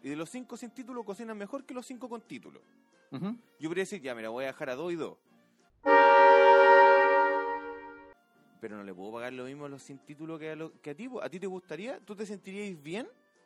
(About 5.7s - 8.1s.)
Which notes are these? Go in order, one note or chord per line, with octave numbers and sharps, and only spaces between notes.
C#4 D4 G4 A#4